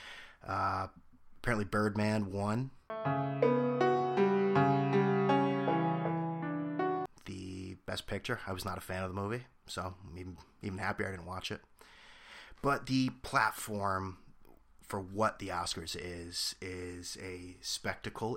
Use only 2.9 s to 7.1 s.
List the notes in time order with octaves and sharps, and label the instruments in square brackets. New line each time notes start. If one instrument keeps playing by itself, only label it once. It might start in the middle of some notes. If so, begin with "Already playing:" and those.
Already playing: [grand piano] A3
C#3
B3
F#4
G3
C#3
G3
C#4
E3
E3
D4
F#4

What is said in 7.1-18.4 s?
the Best Picture. I was not a fan of the movie, so I'm even, even happier I didn't watch it. But the platform for what the Oscars is is a spectacle.